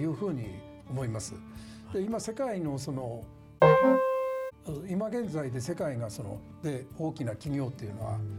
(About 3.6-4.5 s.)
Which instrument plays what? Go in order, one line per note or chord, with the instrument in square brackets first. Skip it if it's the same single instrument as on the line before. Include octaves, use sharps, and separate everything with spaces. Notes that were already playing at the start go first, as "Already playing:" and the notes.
[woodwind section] D#3 [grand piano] C5
[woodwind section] F#3 A3 C4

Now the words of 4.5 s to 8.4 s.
今現在で世界がそので大きな企業っていうのは